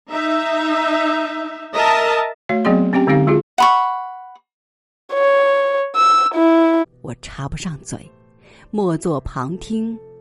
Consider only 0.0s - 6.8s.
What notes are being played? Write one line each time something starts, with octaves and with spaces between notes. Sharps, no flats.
D#4 E5
A#4 D#5 E5 A5
A3 F#4 C#5 F5
F#3 B3 C4 G#4 D#5 C6
C4 C#4 G4 G5 A#5
D3 G#3 C4 D#4 G4 F5
G#3 F4 F#4 G#4
F#5 B5 C#6
C#5
E6
E4